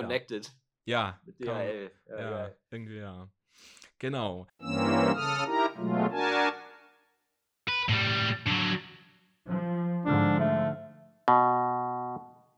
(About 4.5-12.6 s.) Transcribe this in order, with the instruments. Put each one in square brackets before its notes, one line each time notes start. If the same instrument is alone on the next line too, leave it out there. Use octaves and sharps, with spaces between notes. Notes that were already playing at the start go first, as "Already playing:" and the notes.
[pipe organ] G2 E3 A#3 C4 C#4 E6
C#3 A4 D#6 F6
D#4 E4 G4 A#4 A#5
B2 F#3 G#3 A3 F4
D4 F#4 A#4 G#5 A5
[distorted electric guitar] B4
A2 G3
D3 F#3
[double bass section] F3
[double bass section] G#2 D3 F3 [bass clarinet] D4
[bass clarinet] A3
[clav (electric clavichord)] B2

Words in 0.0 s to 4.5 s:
connected Ja, mit. DHL. Ja, Ja, geil. irgendwie ja. Genau.